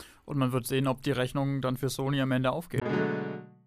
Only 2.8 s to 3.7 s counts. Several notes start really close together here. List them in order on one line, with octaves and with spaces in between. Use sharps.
B2 G#3 D3 F#3 A3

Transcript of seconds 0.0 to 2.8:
Und man wird sehen, ob die Rechnung dann für Sony am Ende aufgeht.